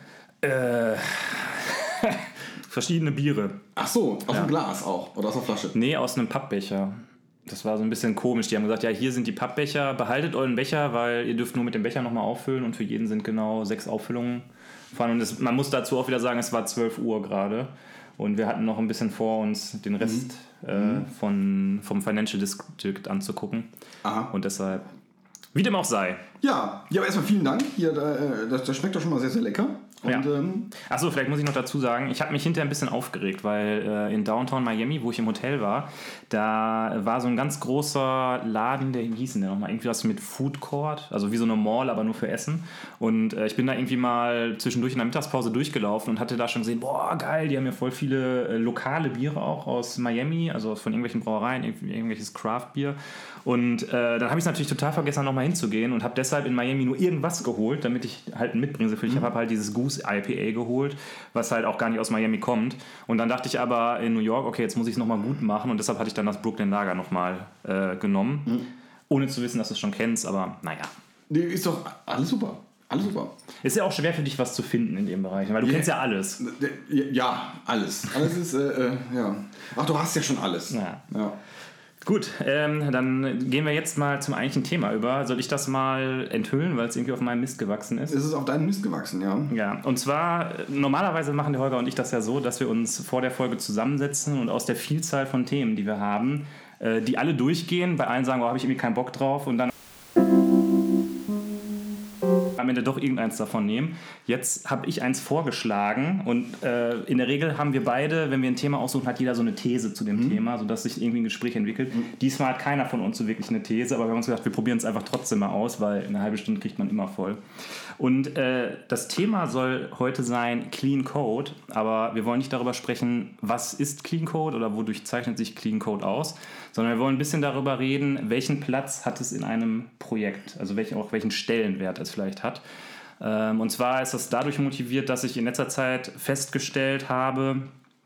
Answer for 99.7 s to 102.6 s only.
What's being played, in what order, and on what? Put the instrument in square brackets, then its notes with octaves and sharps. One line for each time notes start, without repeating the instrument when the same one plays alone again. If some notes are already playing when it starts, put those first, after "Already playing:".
[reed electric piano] G3 C4 E4 F4
G#3
F#3 G4 C5